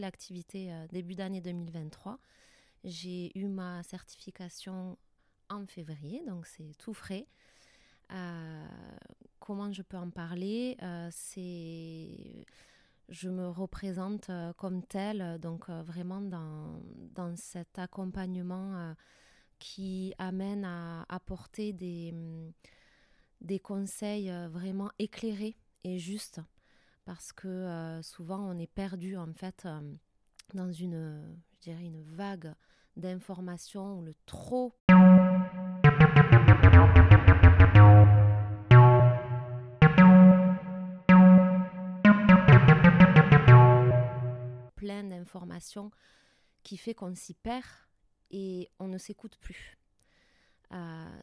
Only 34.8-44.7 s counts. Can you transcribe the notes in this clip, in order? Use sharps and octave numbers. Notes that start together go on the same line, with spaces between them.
F#3
D3
D#3
D3
A#2
G#2
F#2
F2
F#2
F2
G#2
F#2
F2
F#2
G#2
B2
D#3
F#3
F#3
G#3
F#3
D3
B2
D#3
F3
F#3
D#3
D3
B2